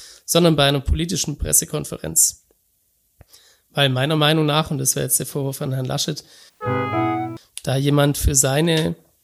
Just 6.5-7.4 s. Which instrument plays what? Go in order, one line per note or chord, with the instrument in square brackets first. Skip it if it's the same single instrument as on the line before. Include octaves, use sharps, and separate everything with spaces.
[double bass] G#2 C3 [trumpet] G#4 [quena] B4
[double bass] B2 [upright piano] E4 [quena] F#5